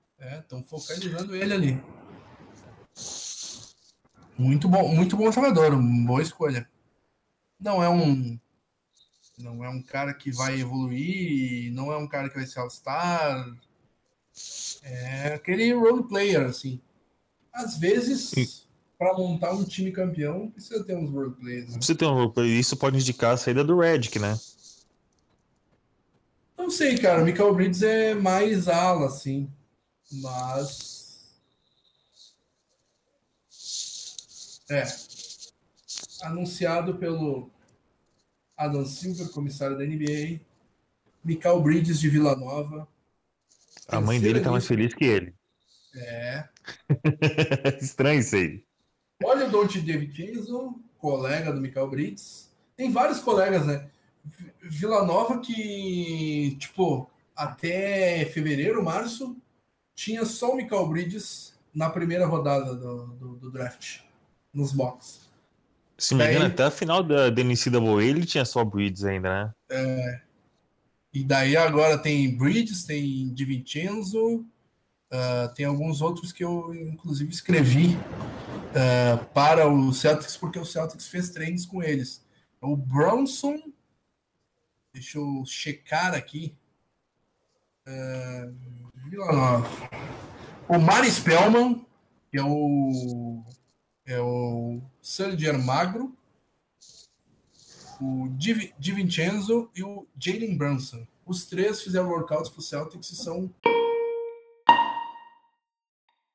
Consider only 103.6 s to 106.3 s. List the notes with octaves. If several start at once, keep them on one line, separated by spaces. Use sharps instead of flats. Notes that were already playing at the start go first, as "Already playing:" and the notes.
A#4
A#5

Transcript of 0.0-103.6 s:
É, estão focalizando ele ali. Muito bom, muito bom jogador, boa escolha. Não é um não é um cara que vai evoluir, não é um cara que vai ser All-Star. É aquele role player, assim. Às vezes, para montar um time campeão, precisa ter uns role players. Né? Precisa ter um role player. Isso pode indicar a saída do Redick, né? Não sei, cara. Michael Bridges é mais ala, assim. Mas. É. Anunciado pelo Adam Silver, comissário da NBA, Michael Bridges de Vila Nova. A mãe dele tá mais feliz que ele. É. Estranho isso aí. Olha o Don't Davidson, colega do Michael Bridges. Tem vários colegas, né? Vila Nova que, tipo, até fevereiro, março, tinha só o Michael Bridges na primeira rodada do, do, do draft, nos box. Se me engano, até a final da, da NCAA ele tinha só Bridges ainda, né? É. E daí agora tem Bridges, tem Di Vincenzo, uh, tem alguns outros que eu, inclusive, escrevi uh, para o Celtics, porque o Celtics fez treinos com eles. O Bronson, deixa eu checar aqui. Uh, o Mari Spellman, que é o, é o Sergier Magro, o Di, Vincenzo e o Jalen Brunson. Os três fizeram workouts para o Celtics e são